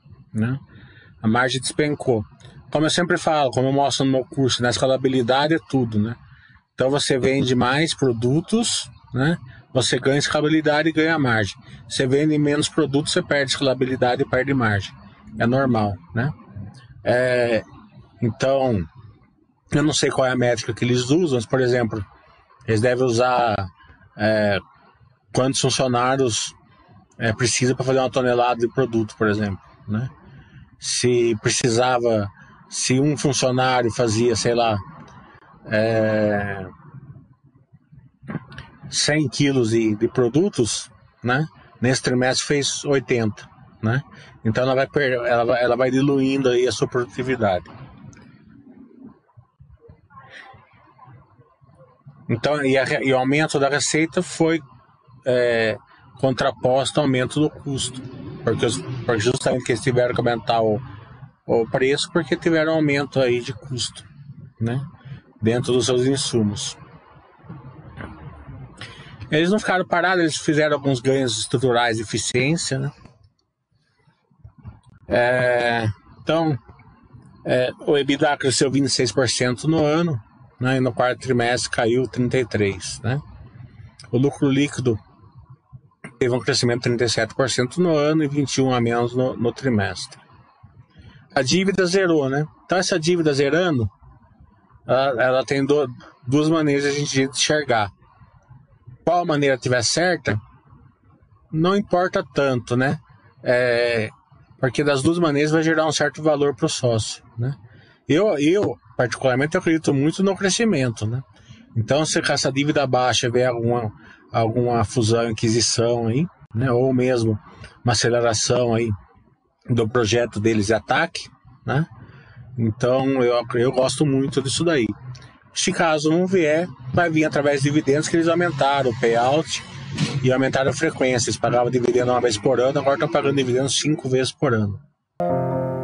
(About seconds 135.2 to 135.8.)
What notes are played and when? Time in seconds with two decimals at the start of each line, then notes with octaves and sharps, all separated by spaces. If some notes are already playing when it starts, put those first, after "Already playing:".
Already playing: F3 D#5 F5
135.29 C3
135.51 C3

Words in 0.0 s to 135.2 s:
né, a margem despencou. Como eu sempre falo, como eu mostro no meu curso, na escalabilidade é tudo, né? Então você vende mais produtos, né? Você ganha escalabilidade e ganha margem. Você vende menos produtos, você perde escalabilidade e perde margem. É normal, né? É, então, eu não sei qual é a métrica que eles usam, mas, por exemplo, eles devem usar é, quantos funcionários é, precisa para fazer uma tonelada de produto, por exemplo, né? Se precisava, se um funcionário fazia, sei lá, é, 100 quilos de, de produtos, né? Nesse trimestre fez 80, né? Então ela vai, ela ela vai diluindo aí a sua produtividade. Então, e, a, e o aumento da receita foi é, contraposto ao aumento do custo. Porque, os, porque justamente eles tiveram que aumentar o, o preço porque tiveram aumento aí de custo, né? Dentro dos seus insumos. Eles não ficaram parados, eles fizeram alguns ganhos estruturais de eficiência, né? É, então, é, o EBITDA cresceu 26% no ano, né? E no quarto trimestre caiu 33%, né? O lucro líquido teve um crescimento de 37% no ano e 21% a menos no, no trimestre. A dívida zerou, né? Então, essa dívida zerando, ela, ela tem do, duas maneiras de a gente enxergar. Qual maneira tiver certa, não importa tanto, né? É, porque das duas maneiras vai gerar um certo valor para o sócio, né? Eu, eu, particularmente, acredito muito no crescimento, né? Então, se essa dívida baixa vier alguma, alguma fusão, aquisição aí, né, ou mesmo uma aceleração aí do projeto deles de ataque, né? Então eu, eu gosto muito disso daí. Se caso não vier, vai vir através de dividendos que eles aumentaram o payout e aumentaram a frequência. Eles pagavam dividendo uma vez por ano, agora estão pagando dividendos cinco vezes por ano.